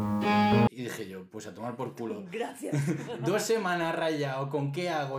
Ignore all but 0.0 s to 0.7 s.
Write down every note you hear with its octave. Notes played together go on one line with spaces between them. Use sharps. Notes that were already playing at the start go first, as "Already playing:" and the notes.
Already playing: G#2
G#3
A#2